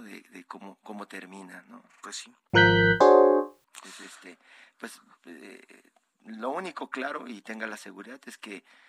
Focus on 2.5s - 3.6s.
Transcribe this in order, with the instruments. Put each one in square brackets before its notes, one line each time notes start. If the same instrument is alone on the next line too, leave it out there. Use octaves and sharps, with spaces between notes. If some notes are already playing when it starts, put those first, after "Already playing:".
[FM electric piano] G#1 F3 A#4 F#6 G6 B6
D4 F#4 G#4 C5 C#5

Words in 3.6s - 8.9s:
Pues este, pues eh, lo único claro y tenga la seguridad es que